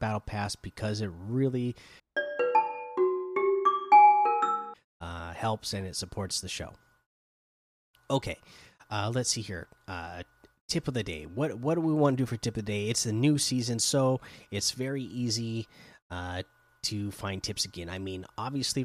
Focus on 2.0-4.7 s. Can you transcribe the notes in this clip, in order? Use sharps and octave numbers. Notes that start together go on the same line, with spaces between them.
D5
B4
A5
F#4
G4
D6
G#5
A#4
E6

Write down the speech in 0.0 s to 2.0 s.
battle pass because it really